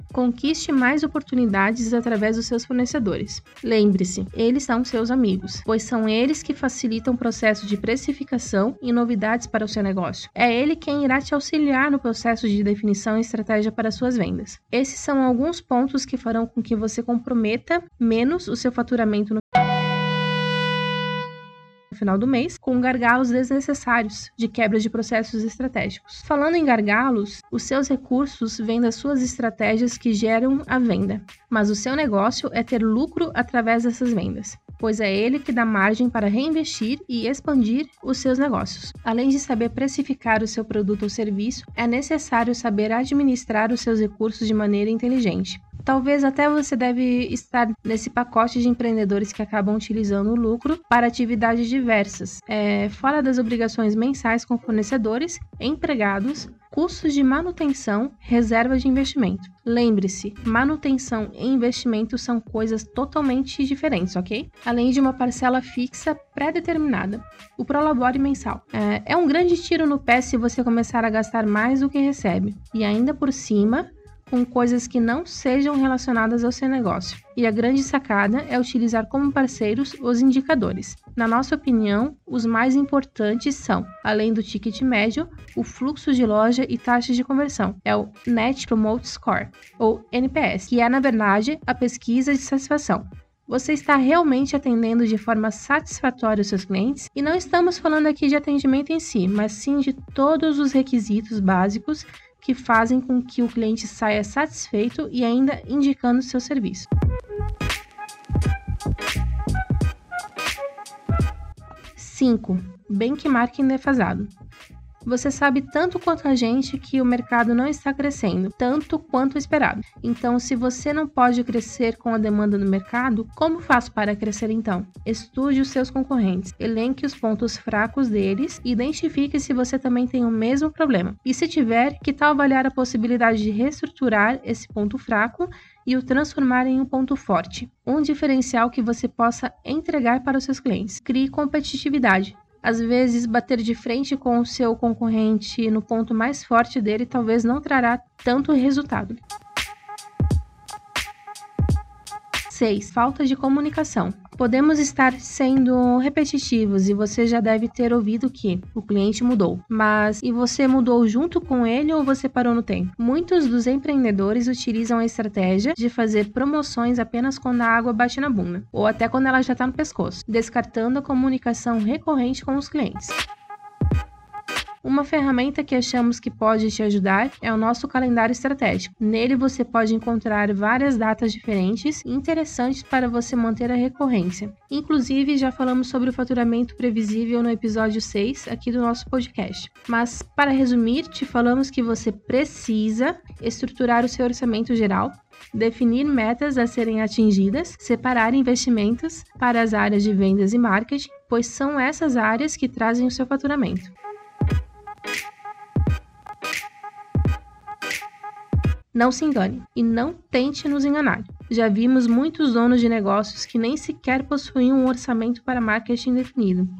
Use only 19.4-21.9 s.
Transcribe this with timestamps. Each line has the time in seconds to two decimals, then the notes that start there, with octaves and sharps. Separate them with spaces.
19.55 D#3 G3 B4 F#5